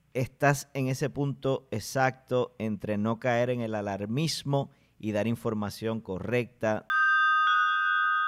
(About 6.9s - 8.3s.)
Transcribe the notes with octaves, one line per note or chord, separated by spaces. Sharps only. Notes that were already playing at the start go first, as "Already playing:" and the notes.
Already playing: D#6 G6
F#6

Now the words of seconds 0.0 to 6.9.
estás en ese punto exacto entre no caer en el alarmismo y dar información correcta,